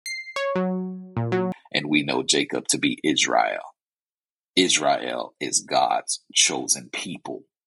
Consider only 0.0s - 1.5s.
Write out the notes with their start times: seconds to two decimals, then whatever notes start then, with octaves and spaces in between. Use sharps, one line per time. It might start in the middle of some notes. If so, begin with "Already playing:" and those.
0.06 C7
0.36 C#5
0.55 F#3
1.17 A#2
1.32 F#3